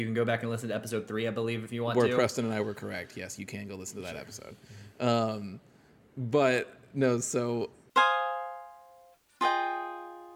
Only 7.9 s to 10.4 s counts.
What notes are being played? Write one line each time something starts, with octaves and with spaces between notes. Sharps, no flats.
C5 F5 G#5 D#6
F4 G#4 D#5 G5